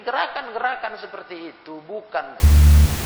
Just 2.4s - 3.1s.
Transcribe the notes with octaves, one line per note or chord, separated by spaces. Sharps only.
D2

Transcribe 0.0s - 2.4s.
gerakan-gerakan seperti itu bukan